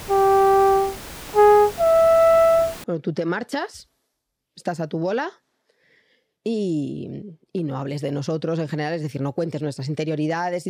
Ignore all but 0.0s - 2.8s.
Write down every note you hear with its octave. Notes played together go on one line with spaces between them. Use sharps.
G4
G#4
E5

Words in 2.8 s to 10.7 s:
Cuando tú te marchas, estás a tu bola y, y no hables de nosotros en general, es decir, no cuentes nuestras interioridades y